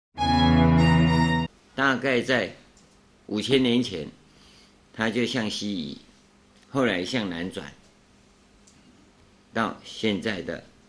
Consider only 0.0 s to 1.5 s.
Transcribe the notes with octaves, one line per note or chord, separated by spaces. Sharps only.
E2 C#3 E3 G#5
A#5
A#5